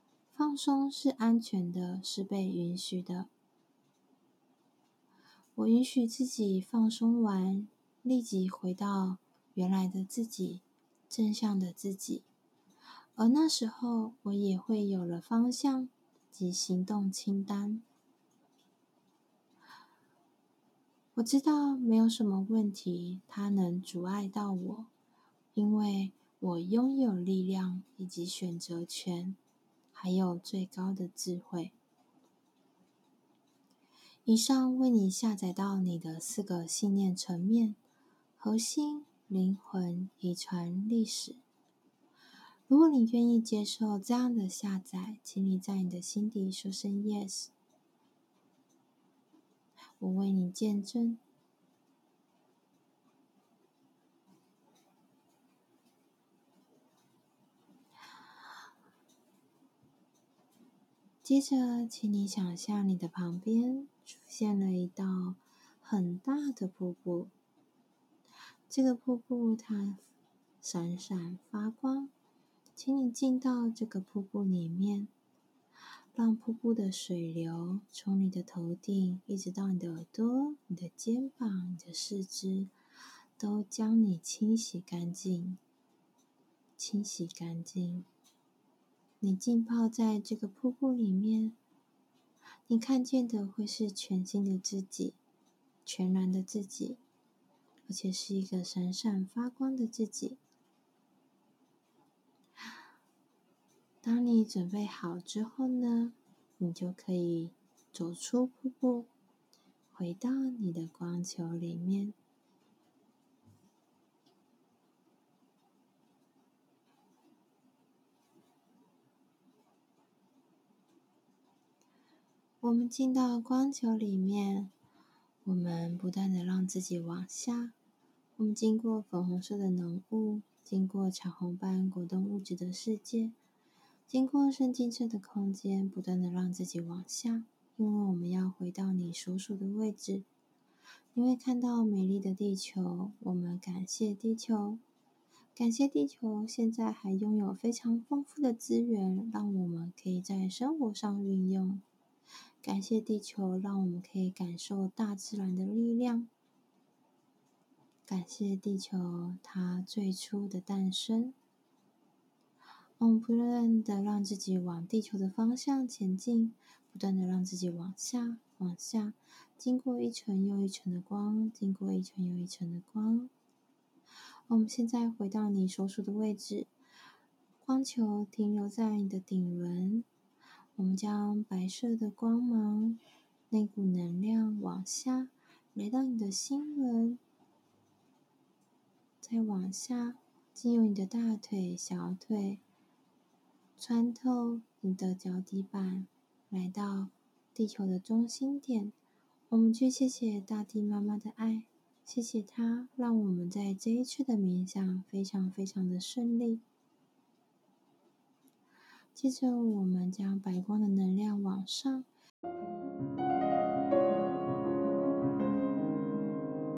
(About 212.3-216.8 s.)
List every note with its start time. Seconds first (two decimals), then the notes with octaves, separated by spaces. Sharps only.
212.43 F3 F5
212.61 G#3
212.80 C#4
212.99 C#3
213.17 F3 F#5
213.30 F5
213.36 G#3
213.41 D#5
213.52 C#4 F5
213.73 C#3
213.91 F3 C#5
214.10 G#3
214.29 C#4
214.47 C#3
214.66 F3
214.84 G#3
215.03 C#4
215.22 C#3
215.39 G#3 C5
215.58 C4
215.77 D#3
215.95 D#3
216.14 G#3
216.33 C4
216.51 D#3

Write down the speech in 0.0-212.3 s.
放松是安全的，是被允许的。我允许自己放松完，立即回到原来的自己，正向的自己。而那时候，我也会有了方向。及行动清单。我知道没有什么问题，它能阻碍到我，因为我拥有力量以及选择权，还有最高的智慧。以上为你下载到你的四个信念层面：核心、灵魂、遗传、历史。如果你愿意接受这样的下载，请你在你的心底说声 “yes”。我为你见证。接着，请你想象你的旁边出现了一道很大的瀑布。这个瀑布它闪闪发光。请你进到这个瀑布里面，让瀑布的水流从你的头顶一直到你的耳朵、你的肩膀、你的四肢，都将你清洗干净。清洗干净。你浸泡在这个瀑布里面，你看见的会是全新的自己，全然的自己，而且是一个闪闪发光的自己。当你准备好之后呢，你就可以走出瀑布，回到你的光球里面。我们进到光球里面，我们不断的让自己往下。我们经过粉红色的浓雾，经过彩虹般果冻物质的世界。经过深金色的空间，不断的让自己往下，因为我们要回到你所属的位置。你会看到美丽的地球，我们感谢地球，感谢地球现在还拥有非常丰富的资源，让我们可以在生活上运用。感谢地球，让我们可以感受大自然的力量。感谢地球，它最初的诞生。我们不断的让自己往地球的方向前进，不断的让自己往下、往下，经过一层又一层的光，经过一层又一层的光。我们现在回到你所属的位置，光球停留在你的顶轮。我们将白色的光芒、那股能量往下，来到你的心轮，再往下，经由你的大腿、小腿。穿透你的脚底板，来到地球的中心点。我们去谢谢大地妈妈的爱，谢谢她让我们在这一次的冥想非常非常的顺利。接着，我们将白光的能量往上，